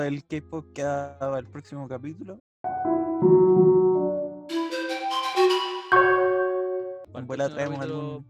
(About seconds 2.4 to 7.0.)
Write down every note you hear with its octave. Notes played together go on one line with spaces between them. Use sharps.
F#5
E4
F#3
F#3
D4
E4
C5
G5
C6
G5
F#4
B5
F#4 C#5 C#6 G6